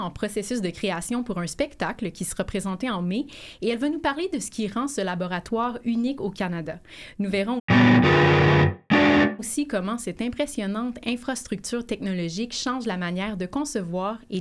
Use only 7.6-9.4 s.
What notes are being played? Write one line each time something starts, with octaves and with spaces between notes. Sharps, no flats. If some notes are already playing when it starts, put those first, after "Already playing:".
A#2 F#3 G3 B3
F#2 D3 F4 G#4 A#4 B4
G#3 D4 F#4 D5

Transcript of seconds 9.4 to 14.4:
aussi comment cette impressionnante infrastructure technologique change la manière de concevoir et